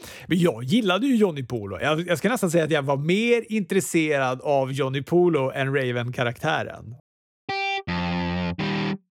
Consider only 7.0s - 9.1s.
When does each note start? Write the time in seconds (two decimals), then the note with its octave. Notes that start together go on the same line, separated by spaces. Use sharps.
7.49 G4
7.88 F2
8.59 D#3 G3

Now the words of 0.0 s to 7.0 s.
Men jag gillade ju Johnny Polo. Jag, jag ska nästan säga att jag var mer intresserad av Johnny Polo än Raven-karaktären.